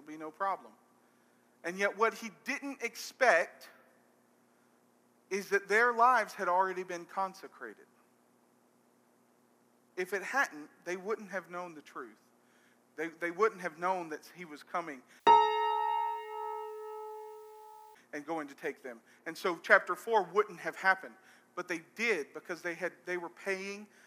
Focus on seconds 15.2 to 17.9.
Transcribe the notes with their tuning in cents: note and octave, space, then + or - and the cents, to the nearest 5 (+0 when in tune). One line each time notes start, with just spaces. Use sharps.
A4 -40 A#5 -10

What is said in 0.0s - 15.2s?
be no problem. And yet, what he didn't expect is that their lives had already been consecrated. If it hadn't, they wouldn't have known the truth. They, they wouldn't have known that he was coming